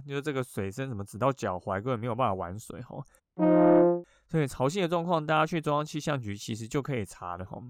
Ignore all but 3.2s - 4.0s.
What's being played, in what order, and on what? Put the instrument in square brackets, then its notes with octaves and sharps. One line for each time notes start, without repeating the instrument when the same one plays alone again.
[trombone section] F3 [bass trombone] D#4